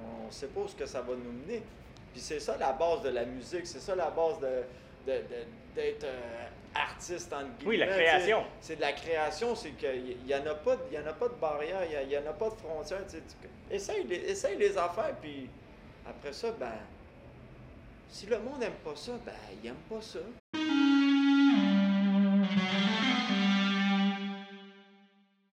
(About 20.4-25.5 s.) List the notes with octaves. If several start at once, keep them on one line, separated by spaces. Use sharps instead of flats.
D#4
C#4
G3
F#3
F#3
G3
A3
C4
B3
G3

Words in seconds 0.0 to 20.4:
on sait pas où ce que ça va nous mener. Puis c'est ça la base de la musique, c'est ça la base de de- de- d'être euh, artiste entre guillemets. Oui, la création. C'est de la création, c'est qu'il n'y en, a pas de- il y en a pas de barrière, il n'y en a pas de frontières. tu sais. Tu- Essaye essaye les affaires, puis après ça, ben, si le monde n'aime pas ça, ben, il n'aime pas ça.